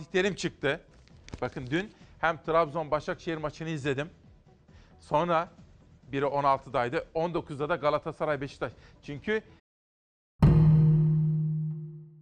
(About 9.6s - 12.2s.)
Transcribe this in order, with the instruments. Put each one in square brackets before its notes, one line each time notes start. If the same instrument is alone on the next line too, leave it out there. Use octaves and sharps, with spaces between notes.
[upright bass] D#3 F4